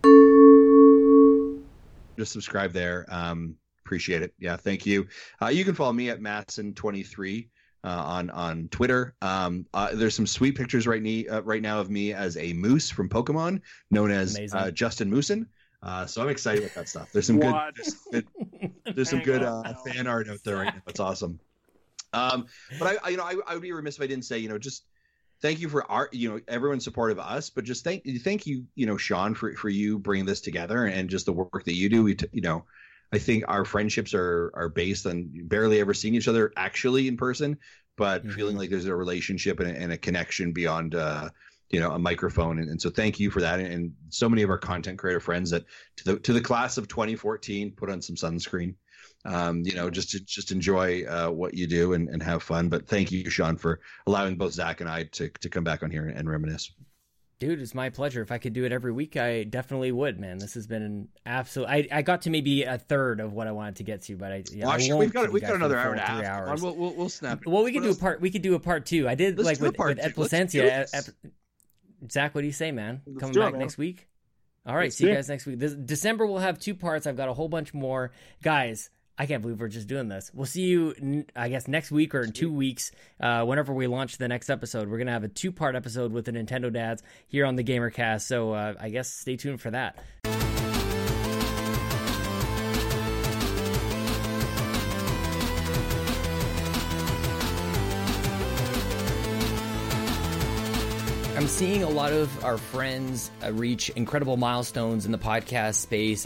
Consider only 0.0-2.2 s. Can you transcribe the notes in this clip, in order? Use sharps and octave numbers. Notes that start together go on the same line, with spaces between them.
C#4 A4 C#6